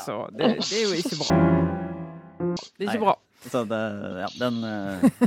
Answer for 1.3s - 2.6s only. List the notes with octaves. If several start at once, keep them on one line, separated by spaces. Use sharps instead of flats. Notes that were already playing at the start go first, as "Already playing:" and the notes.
Already playing: F2 E3 G3 C#4 F4
F3